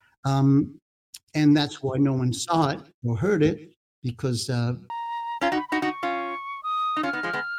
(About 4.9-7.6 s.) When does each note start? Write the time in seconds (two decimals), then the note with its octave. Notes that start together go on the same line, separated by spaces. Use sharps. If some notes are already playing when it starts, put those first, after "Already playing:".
Already playing: A#5
5.41 C#4 F4 A#5
5.52 D#4 F#4
5.56 B5
5.69 D#4 F#4 B5
5.82 D#4 F#4 C#6
6.03 C#4 F4
6.63 D#6
6.97 D#4
7.03 C#4 F4 F6
7.13 B3 D#4
7.23 F3 G#3
7.33 G#3 B3